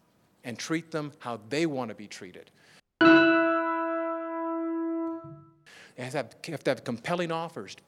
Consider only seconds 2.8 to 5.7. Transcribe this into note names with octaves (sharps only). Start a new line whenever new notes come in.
E4 E6 F#6